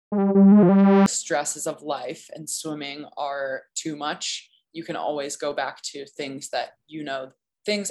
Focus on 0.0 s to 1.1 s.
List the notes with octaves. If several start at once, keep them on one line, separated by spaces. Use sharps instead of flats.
G#3
G3
G3
G#3
F3
G3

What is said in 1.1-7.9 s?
stresses of life and swimming are too much, you can always go back to things that you know, things